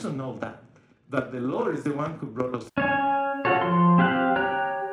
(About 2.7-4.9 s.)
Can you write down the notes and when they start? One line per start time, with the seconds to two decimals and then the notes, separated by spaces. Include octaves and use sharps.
2.78 C#4 C#5 G#5
3.45 F4 F#4 A4 C#5
3.61 F3 C6
3.98 C4 G4 F5 G5 F#6
4.36 G4 C#5 G5 A#5 F#6